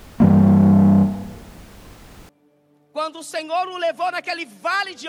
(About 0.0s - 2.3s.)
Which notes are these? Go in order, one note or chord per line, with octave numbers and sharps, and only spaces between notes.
G2 E3 G3 A#3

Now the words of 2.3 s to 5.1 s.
quando o Senhor o levou naquele vale de